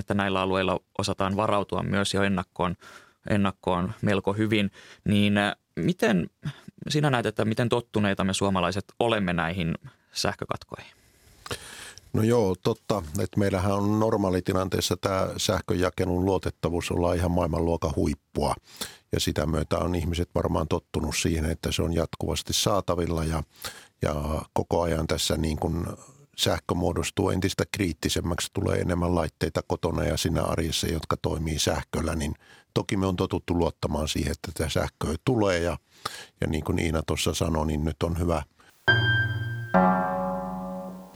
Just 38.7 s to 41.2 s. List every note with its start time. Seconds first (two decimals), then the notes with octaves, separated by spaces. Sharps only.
38.88 G2 A#2 G6
39.74 A1 F#2 C3 F#3 G3